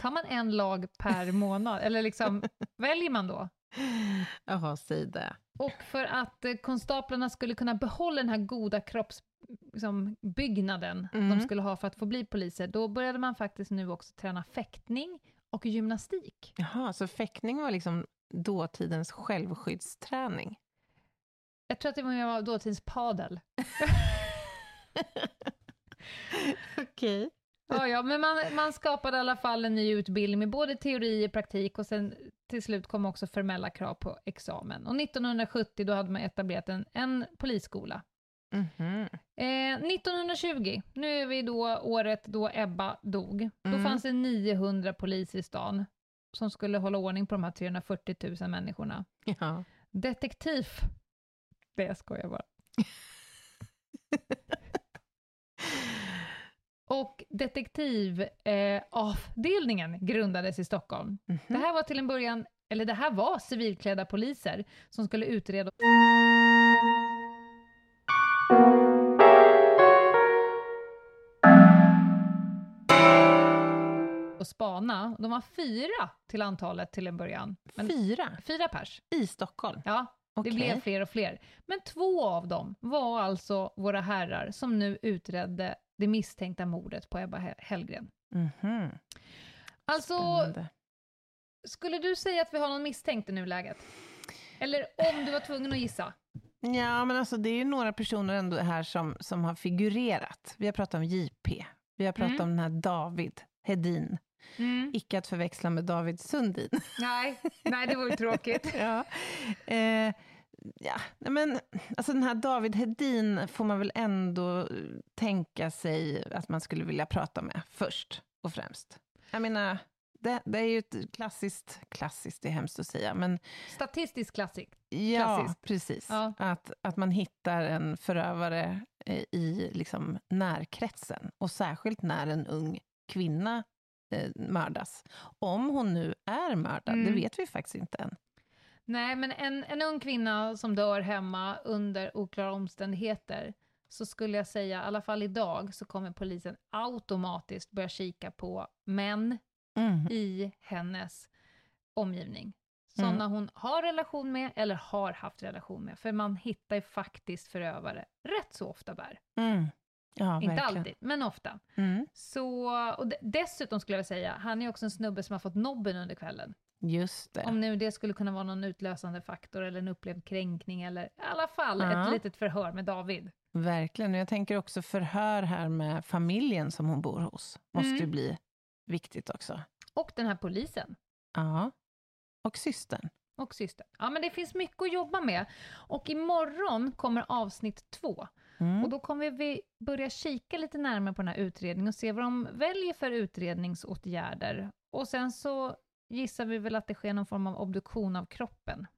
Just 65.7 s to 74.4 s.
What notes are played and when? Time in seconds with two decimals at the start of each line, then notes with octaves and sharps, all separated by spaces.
65.82 A#3 A#5
68.08 C#6 D6 F#6
68.50 A#3 B3 F#4
69.19 G4 G#4 A#4 C#5 E5 F5
69.78 F#4 C#5 C6
70.14 A#4
71.43 F3 G3 A3 C4
72.89 E3 G3 D4 E4 C5 C#5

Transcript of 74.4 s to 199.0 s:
och spana. De var fyra till antalet till en början. Men Fyra fyra pers. i Stockholm? Ja, det Okej. blev fler och fler. Men två av dem var alltså våra herrar som nu utredde det misstänkta mordet på Ebba Hel- Hellgren. Mhm. Alltså, Spännande. skulle du säga att vi har någon misstänkt i nuläget? Eller om du var tvungen att gissa? Ja, men alltså det är ju några personer ändå här som, som har figurerat. Vi har pratat om JP. Vi har pratat Mm. om den här David Hedin. Mm. Icke att förväxla med David Sundin. Nej, nej, det vore tråkigt. ja. Eh, ja, men alltså den här David Hedin får man väl ändå tänka sig att man skulle vilja prata med först och främst. Jag menar, det, det är ju ett klassiskt, klassiskt är hemskt att säga, men Statistisk klassik. Ja, Klassiskt. precis. Ja. Att, att man hittar en förövare eh, i liksom närkretsen, och särskilt när en ung kvinna eh, mördas. Om hon nu är mördad, Mm. det vet vi faktiskt inte än. Nej, men en, en ung kvinna som dör hemma under oklara omständigheter, så skulle jag säga, i alla fall idag, så kommer polisen automatiskt börja kika på män Mm. i hennes omgivning. Sådana Mm. hon har relation med eller har haft relation med. För man hittar ju faktiskt förövare rätt så ofta där. Mm. Ja, Inte verkligen. alltid, men ofta. Mm. Så, och de- dessutom skulle jag säga, han är också en snubbe som har fått nobben under kvällen. Just det. Om nu det skulle kunna vara någon utlösande faktor eller en upplevd kränkning eller i alla fall Ja. ett litet förhör med David. Verkligen. Och jag tänker också förhör här med familjen som hon bor hos. Måste Mm. ju bli viktigt också. Och den här polisen. Ja. Och systern. och systern. Ja, men det finns mycket att jobba med. Och imorgon kommer avsnitt två. Mm. Och då kommer vi börja kika lite närmare på den här utredningen och se vad de väljer för utredningsåtgärder. Och sen så gissar vi väl att det sker någon form av obduktion av kroppen.